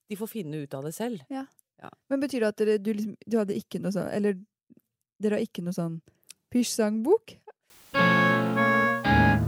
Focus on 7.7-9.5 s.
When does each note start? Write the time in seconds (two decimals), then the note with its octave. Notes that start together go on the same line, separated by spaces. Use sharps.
7.95 B2 F3 A3 C#4 C#5
8.57 A#3 C#5
9.05 A1 D#2 A2 G#3 C#4 D#4 G#5